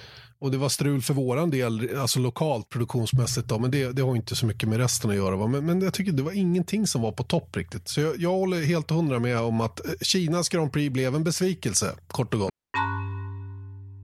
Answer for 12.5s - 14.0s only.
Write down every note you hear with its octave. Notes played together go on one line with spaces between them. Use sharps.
G2 C#4 A5 A#5 C6 F#6